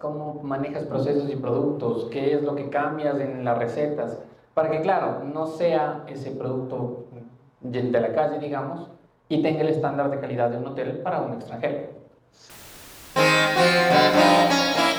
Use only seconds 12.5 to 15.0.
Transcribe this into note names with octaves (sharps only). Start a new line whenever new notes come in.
D#3 G#3 C4
F3 C4 F#4
B2 D3 G3
G2 F3 D#4
C#4
A#3 E4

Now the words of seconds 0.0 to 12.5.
¿Cómo manejas procesos y productos? ¿Qué es lo que cambias en las recetas? Para que, claro, no sea ese producto de la calle, digamos, y tenga el estándar de calidad de un hotel para un extranjero.